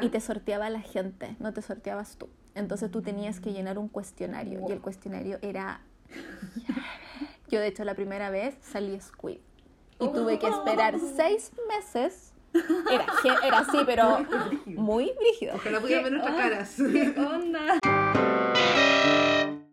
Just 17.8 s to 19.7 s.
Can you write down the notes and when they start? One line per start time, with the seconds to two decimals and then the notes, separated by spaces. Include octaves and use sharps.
17.83 G#1 G3 G4 C7
18.14 B2 G3 A3 C4
18.55 F4 B4
18.75 G3 C#4 D#5 E5
19.03 D3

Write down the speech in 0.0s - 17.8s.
y te sorteaba la gente, no te sorteabas tú. Entonces tú tenías que llenar un cuestionario y el cuestionario era... Yo de hecho la primera vez salí Squid y tuve que esperar seis meses. Era, era así, pero muy brígido. Ojalá pudieran ver nuestras caras. ¿Qué onda?